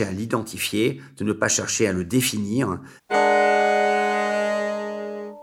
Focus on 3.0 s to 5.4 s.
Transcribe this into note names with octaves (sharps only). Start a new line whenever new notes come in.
G#3 D4 A#4 F#5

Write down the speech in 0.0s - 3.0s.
à l'identifier, de ne pas chercher à le définir.